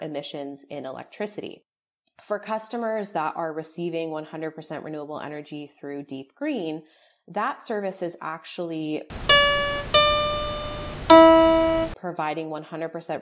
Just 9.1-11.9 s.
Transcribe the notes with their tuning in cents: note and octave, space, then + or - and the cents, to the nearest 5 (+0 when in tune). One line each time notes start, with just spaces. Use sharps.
D5 -40
D5 +25
E4 -20